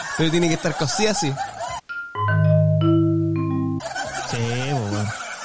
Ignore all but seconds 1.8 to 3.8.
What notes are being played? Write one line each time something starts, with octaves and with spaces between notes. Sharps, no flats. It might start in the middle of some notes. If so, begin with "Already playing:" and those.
F6
G#2
D#3
D#5
E4
C4
G3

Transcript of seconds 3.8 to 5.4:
Sí, pues, bueno.